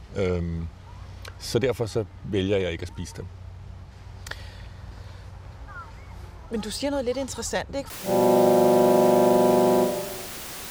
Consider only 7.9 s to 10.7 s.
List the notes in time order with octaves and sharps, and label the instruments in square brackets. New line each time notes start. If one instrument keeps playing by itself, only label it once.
[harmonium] B2 F3 G3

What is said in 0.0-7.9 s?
Øhm, så derfor så vælger jeg ikke at spise dem. Men du siger noget lidt interessant, ikke?